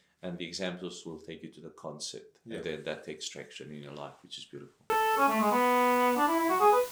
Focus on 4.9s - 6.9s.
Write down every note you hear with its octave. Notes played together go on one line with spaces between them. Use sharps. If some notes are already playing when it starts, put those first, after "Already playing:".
Already playing: A4
C#4
A3
G#3
B3
D4
E4
E4
F#4
G#4
B4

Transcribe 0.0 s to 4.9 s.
and the examples will take you to the concept. Yeah. And then that takes traction in your life, which is beautiful.